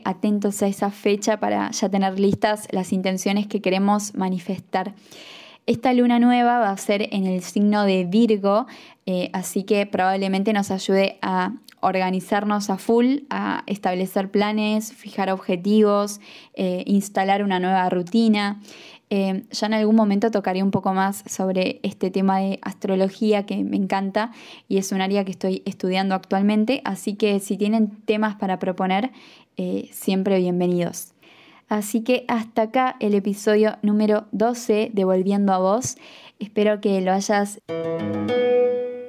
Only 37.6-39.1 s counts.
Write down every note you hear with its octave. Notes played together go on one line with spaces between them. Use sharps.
E3
E3
G#2
G#2
B3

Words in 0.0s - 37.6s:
atentos a esa fecha para ya tener listas las intenciones que queremos manifestar. Esta luna nueva va a ser en el signo de Virgo, eh, así que probablemente nos ayude a organizarnos a full, a establecer planes, fijar objetivos, eh, instalar una nueva rutina. Eh, ya en algún momento tocaré un poco más sobre este tema de astrología que me encanta y es un área que estoy estudiando actualmente, así que si tienen temas para proponer, eh, siempre bienvenidos. Así que hasta acá el episodio número 12 de Volviendo a Vos. Espero que lo hayas